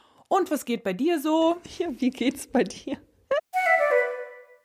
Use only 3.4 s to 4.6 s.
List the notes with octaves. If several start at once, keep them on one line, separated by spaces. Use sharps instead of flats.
F#5
E5
D5
B4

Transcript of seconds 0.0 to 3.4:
und was geht bei dir so? Ja, wie geht's bei dir?